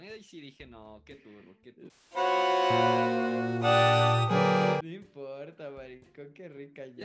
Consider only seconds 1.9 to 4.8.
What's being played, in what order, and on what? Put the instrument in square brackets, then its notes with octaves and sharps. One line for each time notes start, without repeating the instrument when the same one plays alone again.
[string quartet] F4 C5 [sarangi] F#4 [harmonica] C#5 F#5 B5
[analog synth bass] A#2
[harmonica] D4 F#5 A5 [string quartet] G4 D#6 [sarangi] D5
[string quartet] D3 B4 D5 [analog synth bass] F#3 [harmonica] A#3 G#4 [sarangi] G5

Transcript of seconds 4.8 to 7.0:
No importa, maricón, qué rica ya.